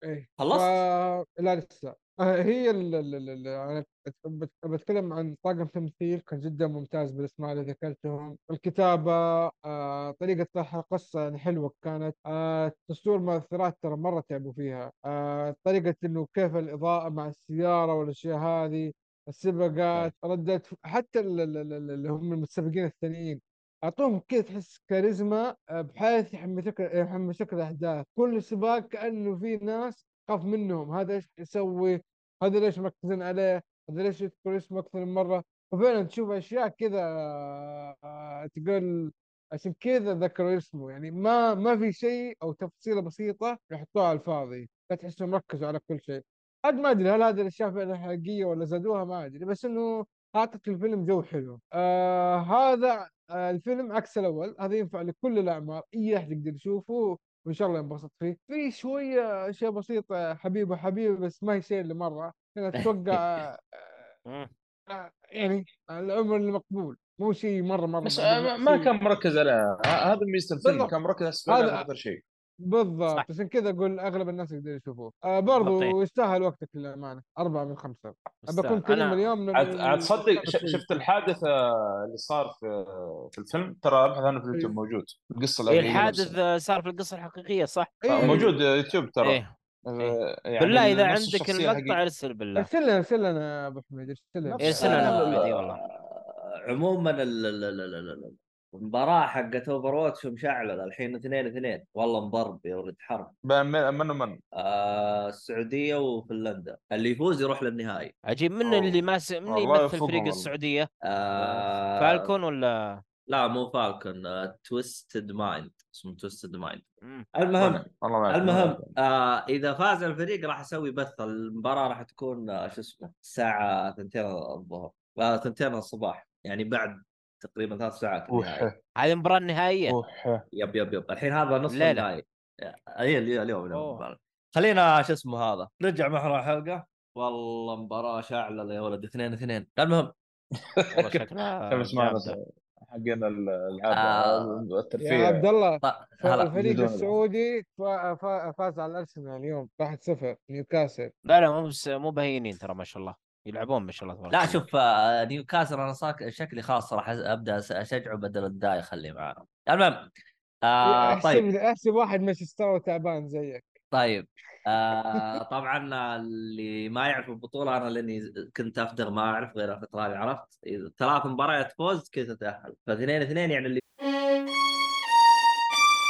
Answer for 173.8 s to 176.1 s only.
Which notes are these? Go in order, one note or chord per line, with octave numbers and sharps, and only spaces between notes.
C#4
C#6
A#5
D6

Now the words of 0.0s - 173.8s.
إيه. خلصت؟ ف... لا لسه. آه هي ال... ال... ال... ال... أنا بت- بتكلم عن طاقم تمثيل كان جدا ممتاز بالأسماء اللي ذكرتهم. الكتابة آه طريقة طرح القصة يعني حلوة كانت. آه تصوير المؤثرات ترى مرة تعبوا فيها. آه طريقة إنه كيف الإضاءة مع السيارة والأشياء هذه. السباقات ردت حتى ال- ال- ال- اللي هم المتسابقين الثانيين أعطوهم كذا تحس كاريزما آه، بحيث يحمسك يحمسك الاحداث كل سباق كأنه في ناس خاف منهم. هذا إيش يسوي؟ هذا ليش مركزين عليه؟ هذا ليش يذكر اسمه أكثر من مرة؟ وفعلا تشوف أشياء كذا آه، تقول عشان كذا ذكروا اسمه. يعني ما ما في شيء أو تفصيلة بسيطة يحطوها على الفاضي. لا تحسهم ركزوا على كل شيء. عاد ما أدري هل هذه الأشياء فعلا حقيقية ولا زادوها ما أدري بس إنه أعطت الفيلم جو حلو آه هذا آه الفيلم عكس الأول هذا ينفع لكل الأعمار أي أحد يقدر يشوفه وإن شاء الله ينبسط فيه في شوية أشياء بسيطة حبيبه حبيبه بس ما هي شيء اللي مرة كانت تتوقع مم. آه، يعني العمر المقبول مو شيء مرة مرة بس آه، ما كان مركز على هذا ميزه الفيلم. كان مركز على هذا- أكثر شيء بالضبط. عشان كذا أقول أغلب الناس يقدروا يشوفوه آه برضو إيه. يستاهل وقتك للأمانة أربعة من خمسة. أكون كريم أنا- اليوم تصدق. شفت الحادث اللي صار في في الفيلم ترى أبحث عنه في اليوتيوب إيه. موجود القصة إيه الحقيقيه الحادث صار في القصة الحقيقية صح؟ إيه. آه، موجود يوتيوب ترى إيه آه، يعني بالله إذا عندك المقطع. أرسل بالله ارسل لنا ارسل لنا يا أبو حميد ارسل لنا ارسل لنا أبو حميد والله آه، عموما ال- ال- ال- ال- ال- المباراة حقت Overwatch مشعلة الحين اثنين اثنين. والله مضرب يا ولد حرب بين من من ومن آه السعودية وفنلندا. اللي يفوز يروح للنهائي. عجيب من أوه. اللي ماس من يمثل فريق والله. السعودية؟ آه Falcon ولا؟ لا مو Falcon. آه Twisted Mind اسمه Twisted Mind. المهم والله. المهم آه إذا فاز الفريق راح أسوي بث. المباراة راح تكون آه شو اسمه الساعة 2 الظهر. آه 2 الصباح. يعني بعد تقريبا ثلاث ساعات هذه المباراه النهائيه اوح يب يب يب. الحين هذا نصف الليلة. النهائي. اي اليوم. خلينا شو اسمه هذا؟ نرجع محور الحلقة. والله مباراة شاعلة يا ولد. اثنين اثنين. المهم. شكلها. حقنا الالعاب آه. الترفيه. يا عبد الله الفريق السعودي فا- فا- فاز على الأرسنال اليوم؟ 1-0 نيوكاسل. لا لا مو بس مو بهينين ترى ما شاء الله. يلعبون ما شاء الله تبارك لا. شوف آه، نيوكاسل أنا صاك شكلي خاص راح أبدأ اشجعه بدل الداي اخليه معانا. المهم آه احسب طيب. أحسب واحد مانشستر تعبان زيك. طيب. آه طبعا اللي ما يعرف البطولة أنا لأني كنت أفدغ ما أعرف غير الفترة عرفت؟ ثلاث مباريات فوز كذا تتاهل فاثنين اثنين يعني اللي